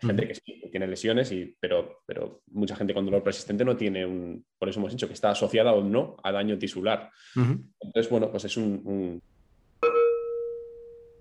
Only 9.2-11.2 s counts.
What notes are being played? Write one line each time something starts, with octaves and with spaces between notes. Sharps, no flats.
A#4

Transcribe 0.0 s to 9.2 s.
gente que sí, tiene lesiones, y, pero, pero mucha gente con dolor persistente no tiene un, por eso hemos dicho que está asociada o no a daño tisular. Entonces, bueno, pues es un,